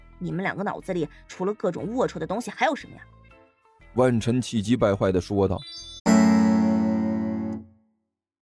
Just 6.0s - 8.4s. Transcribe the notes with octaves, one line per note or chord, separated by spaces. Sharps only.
F#2 A2 E5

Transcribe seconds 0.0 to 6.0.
你们两个脑子里除了各种龌龊的东西还有什么呀？万晨气急败坏的说道